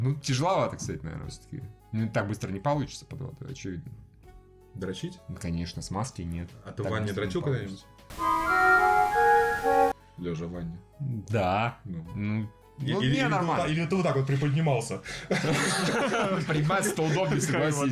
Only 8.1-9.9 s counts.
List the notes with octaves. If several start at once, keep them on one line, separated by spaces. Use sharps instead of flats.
E4 C6 D#6
F#4 D6 E6 F6
G#4 F#5
A#4 G#5 F#6 G#6
C#4 A#4 G5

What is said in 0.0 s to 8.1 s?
Ну, тяжеловато, кстати, наверное, все-таки. Ну, так быстро не получится под водой, очевидно. Дрочить? Ну, конечно, смазки нет. А ты в ванне дрочил когда-нибудь?